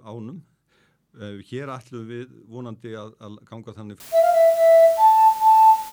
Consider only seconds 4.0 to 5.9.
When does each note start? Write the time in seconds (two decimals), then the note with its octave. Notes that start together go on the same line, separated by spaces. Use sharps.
4.12 E5
4.22 F5
4.33 E5
4.54 E5
4.98 A5
5.40 A5